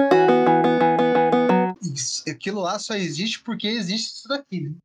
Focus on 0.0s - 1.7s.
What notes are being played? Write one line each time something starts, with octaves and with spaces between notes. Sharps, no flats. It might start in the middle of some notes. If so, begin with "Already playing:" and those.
Already playing: C#4
E3 F#4
B3
E3
B3
E3
B3
E3
B3
F#3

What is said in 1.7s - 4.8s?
aquilo lá só existe porque existe isso daqui, né?